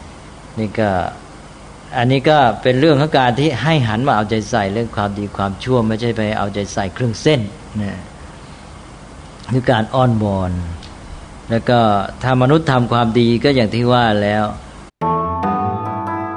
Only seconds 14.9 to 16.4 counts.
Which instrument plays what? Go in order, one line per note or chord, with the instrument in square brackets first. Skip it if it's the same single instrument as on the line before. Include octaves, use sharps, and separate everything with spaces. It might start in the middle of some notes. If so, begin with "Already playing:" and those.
[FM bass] E2 [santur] A3
[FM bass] F2
[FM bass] G2 [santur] B3
[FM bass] A2
[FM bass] G2 [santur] E4
[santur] E4